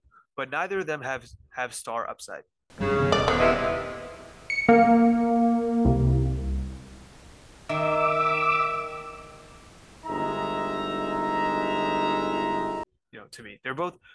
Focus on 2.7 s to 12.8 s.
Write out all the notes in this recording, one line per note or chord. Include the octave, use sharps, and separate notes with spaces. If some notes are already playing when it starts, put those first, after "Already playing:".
F1 G2 C#3 G3
C3 D#3 B3
D#1 D5 D#5
D3 F3 B3
C3 E3 D#5 E5
C#7
A#3
C2
D#3 E5 D6 E6
G1 G#3 D#4 E5 A#5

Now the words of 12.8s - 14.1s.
You know, to me, they're both